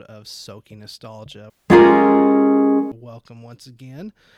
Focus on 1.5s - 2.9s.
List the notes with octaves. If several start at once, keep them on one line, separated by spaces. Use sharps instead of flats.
G#3 C#4 F4 G4 G#4 A#4